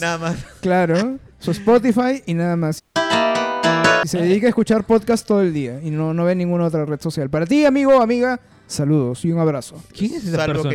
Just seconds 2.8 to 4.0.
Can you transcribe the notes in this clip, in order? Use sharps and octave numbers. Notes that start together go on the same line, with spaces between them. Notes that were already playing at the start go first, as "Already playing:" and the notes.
E4 G4
A#3 D#5 A5 B5
B3
E3 A#3 E4 D5
F4 A4 B4 C#5 D#5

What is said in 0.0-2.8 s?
Nada más. Claro, su Spotify y nada más.